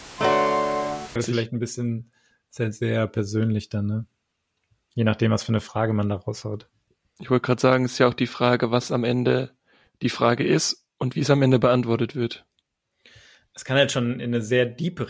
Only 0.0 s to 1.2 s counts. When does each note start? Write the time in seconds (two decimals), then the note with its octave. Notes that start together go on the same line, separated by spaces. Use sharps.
0.21 D3 A3 F#4 C#5 D5 A#5 C6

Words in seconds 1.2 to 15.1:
das ist vielleicht ein bisschen sehr, sehr persönlich dann, ne? Je nachdem, was für eine Frage man da raushaut. Ich wollte gerade sagen, ist ja auch die Frage, was am Ende die Frage ist und wie es am Ende beantwortet wird. Es kann halt schon in eine sehr diepe